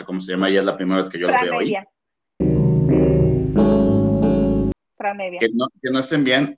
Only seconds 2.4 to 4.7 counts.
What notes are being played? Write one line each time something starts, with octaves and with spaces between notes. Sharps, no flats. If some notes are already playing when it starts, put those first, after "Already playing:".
Already playing: C#2 C3 D#3 F#3
C#2
C3 D#3 F#3
G#1
G#2 F#3 A3 C#4
G#1
G#2 F#3 A3 C#4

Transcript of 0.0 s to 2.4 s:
cómo se llama, ya es la primera vez que yo lo veo ahí,